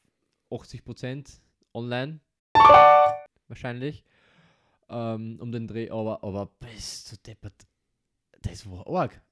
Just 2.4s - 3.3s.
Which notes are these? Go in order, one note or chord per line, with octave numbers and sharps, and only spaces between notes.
D5 F#5 A5 C#6 D6